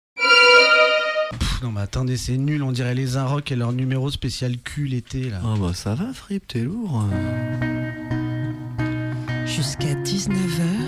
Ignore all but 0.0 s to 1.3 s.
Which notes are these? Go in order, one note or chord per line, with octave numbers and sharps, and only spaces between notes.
B4 F6 D7
D#5